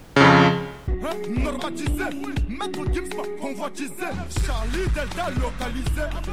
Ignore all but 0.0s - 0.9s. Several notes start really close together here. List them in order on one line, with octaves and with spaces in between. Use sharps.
C#3 F2 F3